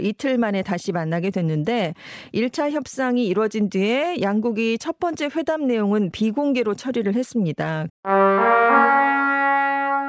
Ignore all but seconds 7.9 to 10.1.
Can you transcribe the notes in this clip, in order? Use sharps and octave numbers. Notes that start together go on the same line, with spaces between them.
G3
A#3
C#4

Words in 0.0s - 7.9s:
이틀 만에 다시 만나게 됐는데 1차 협상이 이루어진 뒤에 양국이 첫 번째 회담 내용은 비공개로 처리를 했습니다.